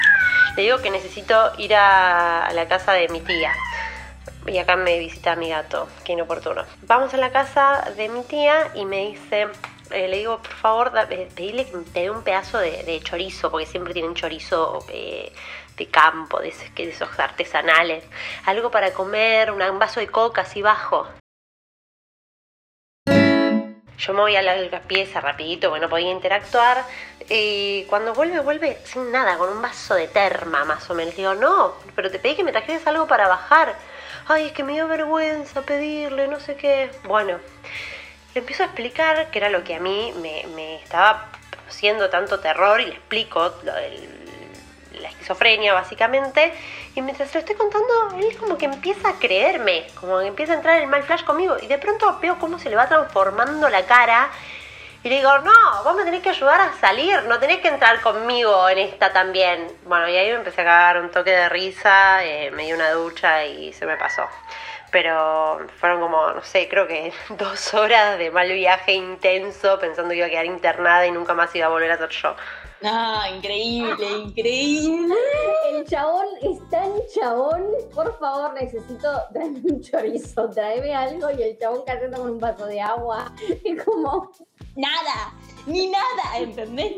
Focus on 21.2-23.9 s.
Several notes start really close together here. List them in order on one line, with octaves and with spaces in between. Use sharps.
C#4 E4 A3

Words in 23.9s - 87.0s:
Yo me voy a la, pieza rapidito, porque no podía interactuar. Y cuando vuelve, vuelve sin nada, con un vaso de terma más o menos. Digo, no, pero te pedí que me trajeras algo para bajar ay, es que me dio vergüenza pedirle, no sé qué. Bueno, le empiezo a explicar que era lo que a mí me, estaba produciendo tanto terror y le explico la esquizofrenia básicamente. Y mientras lo estoy contando, él como que empieza a creerme, como que empieza a entrar el mal flash conmigo. Y de pronto veo cómo se le va transformando la cara y le digo, no, vos me tenés que ayudar a salir, no tenés que entrar conmigo en esta también. Bueno, y ahí me empecé a cagar un toque de risa, eh, me di una ducha y se me pasó. Pero fueron como, no sé, creo que dos horas de mal viaje intenso, pensando que iba a quedar internada y nunca más iba a volver a ser yo. No, increíble, increíble. El chabón es tan chabón. Por favor, necesito traerme un chorizo, tráeme algo. Y el chabón cayendo con un vaso de agua. Y como, nada, ni nada, ¿entendés?